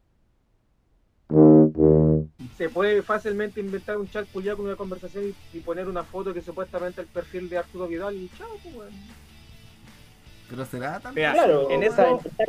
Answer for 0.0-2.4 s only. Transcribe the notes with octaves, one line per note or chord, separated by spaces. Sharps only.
D#2
D#2